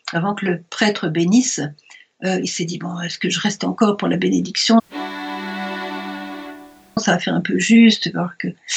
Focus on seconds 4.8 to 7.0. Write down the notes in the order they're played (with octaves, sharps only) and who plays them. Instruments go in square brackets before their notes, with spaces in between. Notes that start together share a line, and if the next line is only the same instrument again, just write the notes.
[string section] G3 D4 E4 F#4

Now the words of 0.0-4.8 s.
avant que le prêtre bénisse, euh, il s'est dit bon, est-ce que je reste encore pour la bénédiction?